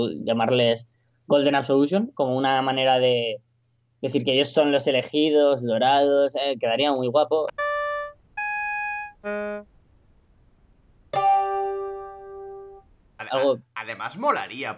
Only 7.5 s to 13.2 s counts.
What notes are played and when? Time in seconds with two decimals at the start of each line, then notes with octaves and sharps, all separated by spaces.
7.59 D5
8.38 G#5
9.25 G#3
11.13 G4 D5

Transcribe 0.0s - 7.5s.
llamarles Golden Absolution, como una manera de, decir que ellos son los elegidos, dorados, eh, quedaría muy guapo.